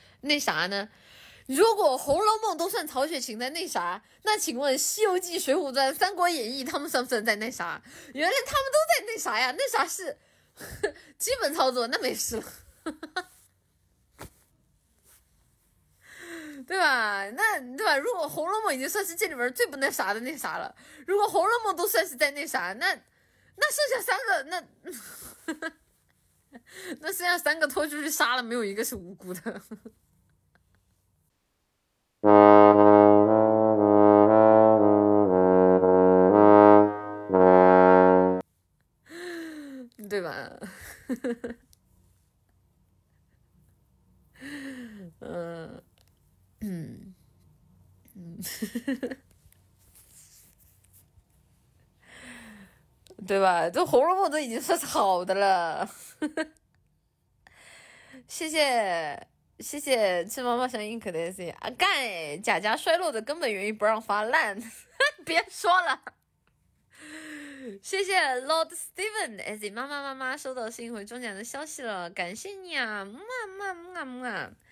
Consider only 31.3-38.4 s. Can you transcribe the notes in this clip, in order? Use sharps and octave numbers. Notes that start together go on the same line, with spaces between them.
G#2
G#2
A2
G#2
A2
G#2
F#2
F#2
G#2
F#2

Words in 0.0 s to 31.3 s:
那啥呢？如果《红楼梦》都算曹雪芹在那啥，那请问《西游记》《水浒传》《三国演义》他们算不算在那啥？原来他们都在那啥呀？那啥是基本操作，那没事了。对吧？那对吧？如果《红楼梦》已经算是这里面最不那啥的那啥了，如果《红楼梦》都算是在那啥，那那剩下三个，那那剩下三个拖出去杀了，没有一个是无辜的，